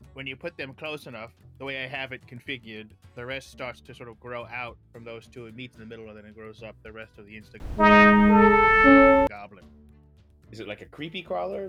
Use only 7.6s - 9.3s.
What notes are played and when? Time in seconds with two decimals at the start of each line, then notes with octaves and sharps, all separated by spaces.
7.79 G#3 D#4
8.29 A4
8.84 C#4